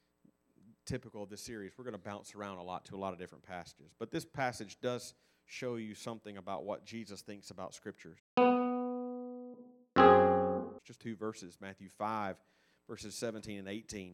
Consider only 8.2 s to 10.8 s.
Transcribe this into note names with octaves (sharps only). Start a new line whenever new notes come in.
B3
F#2 C4 G#4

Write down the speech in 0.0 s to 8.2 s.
typical of this series, we're going to bounce around a lot to a lot of different passages. But this passage does show you something about what Jesus thinks about Scripture.